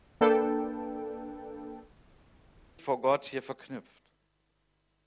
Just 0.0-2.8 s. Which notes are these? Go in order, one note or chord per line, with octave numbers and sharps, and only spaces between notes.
A#3 D4 A4 B4 G5